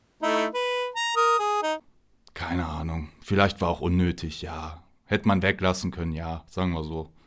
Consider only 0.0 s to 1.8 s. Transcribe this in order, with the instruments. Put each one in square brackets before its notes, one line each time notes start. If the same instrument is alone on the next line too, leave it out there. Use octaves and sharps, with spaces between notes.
[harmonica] A3 D#4 E4
B4
A#5
A#4 D#6
G#4
D#4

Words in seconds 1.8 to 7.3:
Keine Ahnung. Vielleicht war auch unnötig, ja. Hätte man weglassen können, ja, sagen wir so.